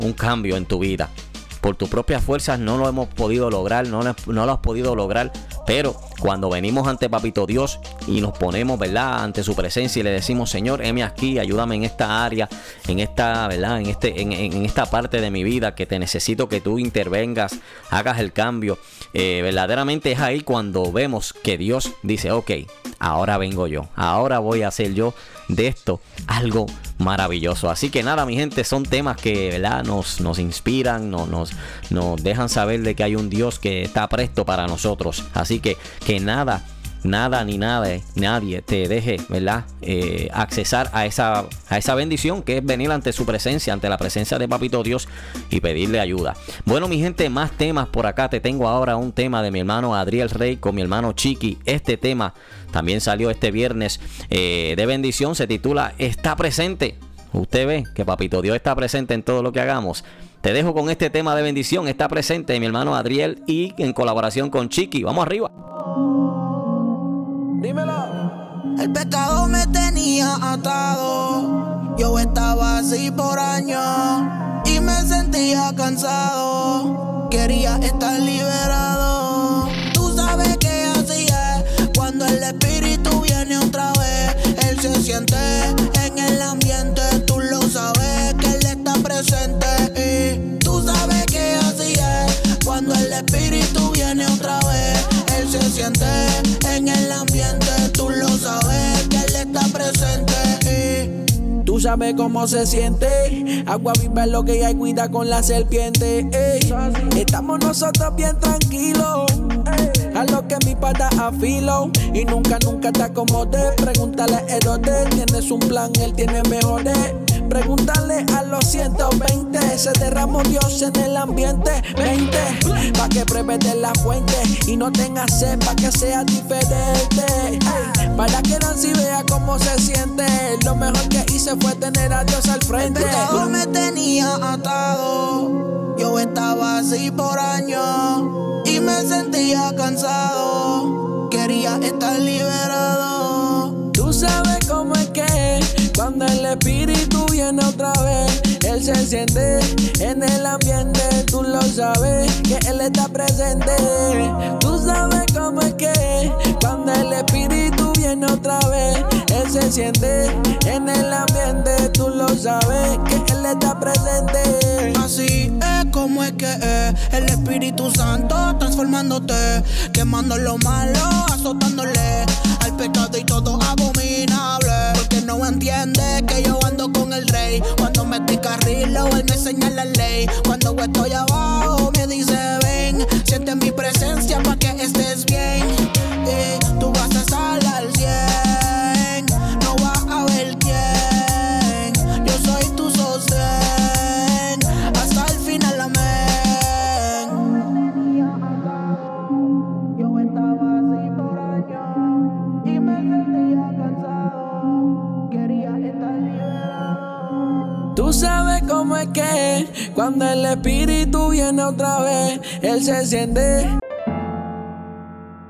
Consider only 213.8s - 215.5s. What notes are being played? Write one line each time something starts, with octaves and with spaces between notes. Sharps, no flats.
C5
D5
E5
F2 E3 A3 F5